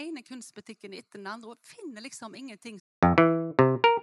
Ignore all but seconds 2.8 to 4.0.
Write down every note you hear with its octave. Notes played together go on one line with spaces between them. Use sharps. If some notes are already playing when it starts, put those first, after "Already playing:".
F2
E3
C3
A#4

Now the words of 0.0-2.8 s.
ene kunstbutikken etter den andre og finner liksom ingenting